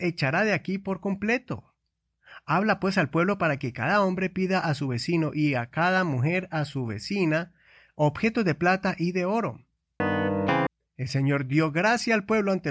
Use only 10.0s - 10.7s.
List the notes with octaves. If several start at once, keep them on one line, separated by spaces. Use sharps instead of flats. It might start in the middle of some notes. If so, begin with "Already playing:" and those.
Already playing: G2 D#3 B3
C#3 E3 C4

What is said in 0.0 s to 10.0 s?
echará de aquí por completo. Habla pues al pueblo para que cada hombre pida a su vecino y a cada mujer a su vecina objetos de plata y de oro,